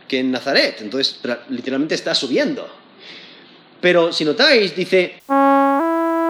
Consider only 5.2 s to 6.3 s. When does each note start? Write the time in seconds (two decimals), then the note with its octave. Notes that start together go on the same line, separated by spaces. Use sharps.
5.30 C#4
5.80 E4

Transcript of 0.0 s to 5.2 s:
que en Nazaret. Entonces, literalmente está subiendo. Pero si notáis, dice,